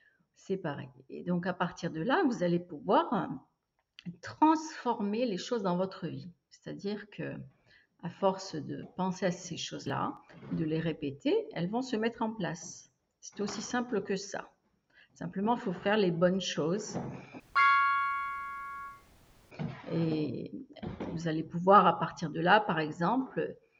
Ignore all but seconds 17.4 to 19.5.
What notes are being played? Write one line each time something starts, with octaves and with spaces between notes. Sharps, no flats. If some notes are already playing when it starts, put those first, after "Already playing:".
C#6 F6 G#6 C7 C#7